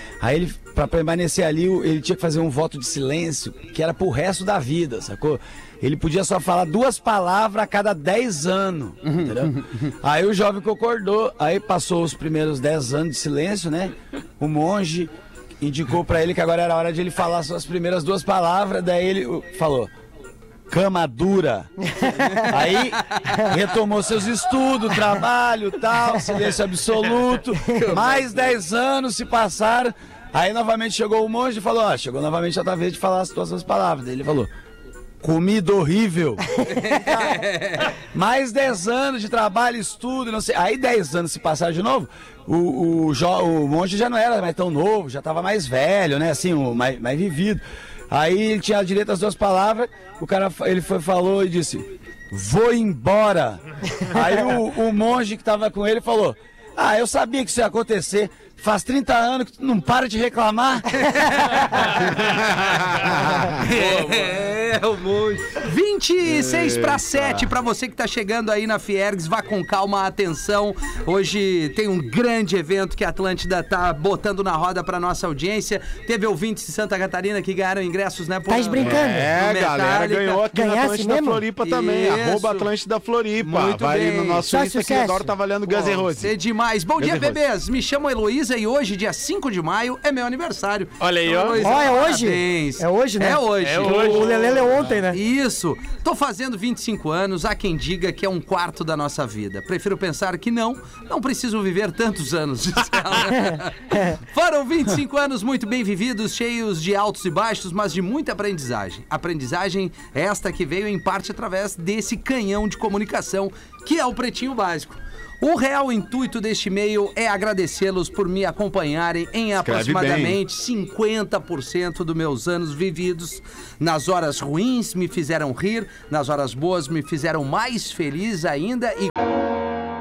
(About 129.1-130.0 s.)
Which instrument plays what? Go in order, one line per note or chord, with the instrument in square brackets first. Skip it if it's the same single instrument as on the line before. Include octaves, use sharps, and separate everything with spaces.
[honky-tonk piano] E2 E3 A#3 C#4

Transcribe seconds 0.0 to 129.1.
Aí ele, para permanecer ali, ele tinha que fazer um voto de silêncio, que era pro resto da vida, sacou? Ele podia só falar duas palavras a cada 10 anos, entendeu? Aí o jovem concordou, aí passou os primeiros 10 anos de silêncio, né? O monge indicou pra ele que agora era hora de ele falar suas primeiras duas palavras, daí ele falou: cama dura. Aí retomou seus estudos, trabalho, tal, silêncio absoluto. Mais 10 anos se passaram. Aí novamente chegou o monge e falou: Ó, chegou novamente a tua vez de falar as tuas duas palavras. Daí ele falou: Comida horrível. Mais 10 anos de trabalho, estudo, não sei. Aí 10 anos se passaram de novo, o, o, jo- o monge já não era mais tão novo, já estava mais velho, né? Assim, o, mais, mais vivido. Aí ele tinha direito às duas palavras, o cara ele foi, falou e disse: Vou embora. Aí o, o monge que estava com ele falou: Ah, eu sabia que isso ia acontecer. Faz 30 anos que tu não para de reclamar. É, o monte. 26 para 7 para você que tá chegando aí na Fiergs, vá com calma, atenção. Hoje tem um grande evento que a Atlântida tá botando na roda para nossa audiência. Teve ouvintes de Santa Catarina que ganharam ingressos, né? Tá brincando? É, No galera, ganhou aqui na Ganhasse Atlântida mesmo? Floripa também. Isso. Arroba Atlântida Floripa. Muito Vai bem. no nosso Só Insta que sucesso. agora tá valendo Guns N' Roses. É demais. Bom dia, bebês. Me chamo Heloísa e hoje, dia 5 de maio, é meu aniversário. Olha aí, Então, Ó, é hoje? parabéns. É hoje, né? É hoje. É hoje. O Lelê é ontem, né? Isso. Tô fazendo 25 anos, há quem diga que é um quarto da nossa vida. Prefiro pensar que não, não preciso viver tantos anos, ela. Foram 25 anos muito bem vividos, cheios de altos e baixos, mas de muita aprendizagem. Aprendizagem esta que veio em parte através desse canhão de comunicação que é o Pretinho Básico. O real intuito deste e-mail é agradecê-los por me acompanharem em aproximadamente 50% dos meus anos vividos. Nas horas ruins me fizeram rir, nas horas boas me fizeram mais feliz ainda e,